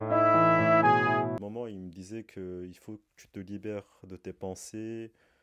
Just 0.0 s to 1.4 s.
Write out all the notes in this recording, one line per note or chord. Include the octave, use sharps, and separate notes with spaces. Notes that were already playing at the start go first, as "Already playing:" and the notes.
Already playing: A2 A3 D#4
D#4 E4 E5
E3
A2
B2 G#4 G#5
E4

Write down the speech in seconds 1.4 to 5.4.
moment. Il me disait qu'il faut que tu te libères de tes pensées,